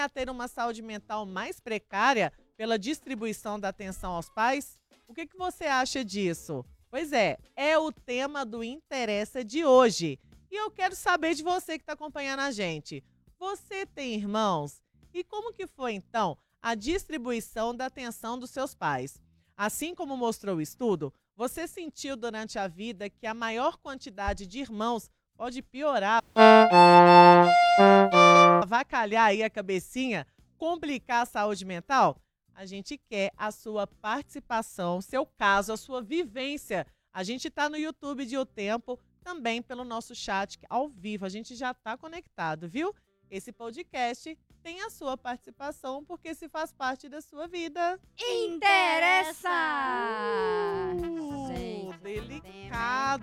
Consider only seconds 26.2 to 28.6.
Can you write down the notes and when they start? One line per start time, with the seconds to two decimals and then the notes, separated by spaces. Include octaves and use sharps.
26.38 A3 F5
26.73 F3 A5
27.08 A5
27.43 F5
27.79 G3
28.13 F3 D5